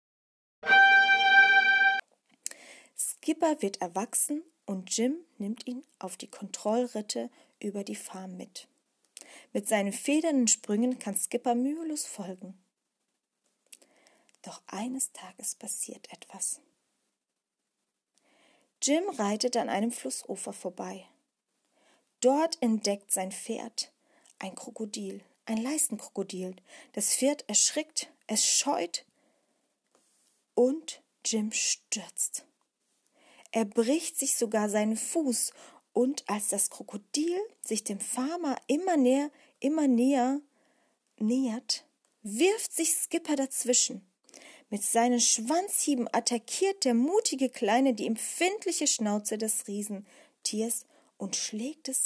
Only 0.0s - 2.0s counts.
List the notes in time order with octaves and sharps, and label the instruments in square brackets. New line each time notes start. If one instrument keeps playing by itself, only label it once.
[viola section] G5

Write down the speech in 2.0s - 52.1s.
Skipper wird erwachsen und Jim nimmt ihn auf die Kontrollritte über die Farm mit. Mit seinen federnden Sprüngen kann Skipper mühelos folgen. Doch eines Tages passiert etwas. Jim reitet an einem Flussufer vorbei. Dort entdeckt sein Pferd ein Krokodil, ein Leistenkrokodil. Das Pferd erschrickt, es scheut und Jim stürzt. Er bricht sich sogar seinen Fuß, und als das Krokodil sich dem Farmer immer näher, immer näher nähert, wirft sich Skipper dazwischen. Mit seinen Schwanzhieben attackiert der mutige Kleine die empfindliche Schnauze des Riesentiers und schlägt es